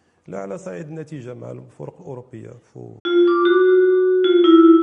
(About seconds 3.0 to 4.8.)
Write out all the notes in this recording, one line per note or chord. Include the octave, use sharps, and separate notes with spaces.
F4
D6
F#4
F4
E4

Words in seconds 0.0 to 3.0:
لا على صعيد النتيجة مع الفرق الأوروبية.